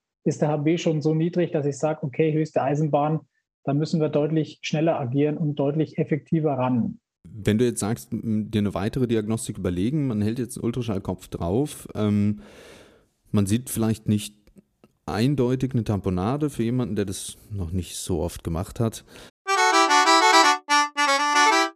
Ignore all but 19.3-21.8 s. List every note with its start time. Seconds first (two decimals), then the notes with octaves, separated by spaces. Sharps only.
19.47 G4
19.56 F#4 A4
19.72 E4 G4
19.88 D4 F#4
20.05 E4 G4
20.21 F#4 A4
20.32 E4 G4
20.43 D4 F#4
20.69 D4
20.97 D4
21.07 C#4
21.19 D4
21.35 D4 F#4
21.46 A4
21.51 E4 G4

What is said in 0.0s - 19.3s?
ist der HB schon so niedrig, dass ich sage, okay, höchste Eisenbahn, da müssen wir deutlich schneller agieren und deutlich effektiver ran. Wenn du jetzt sagst, dir eine weitere Diagnostik überlegen, man hält jetzt einen Ultraschallkopf drauf, ähm, man sieht vielleicht nicht eindeutig eine Tamponade für jemanden, der das noch nicht so oft gemacht hat.